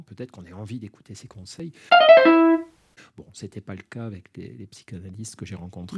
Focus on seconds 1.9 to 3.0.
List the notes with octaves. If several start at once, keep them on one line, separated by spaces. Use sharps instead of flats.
F5
D#5
E5
C5
E4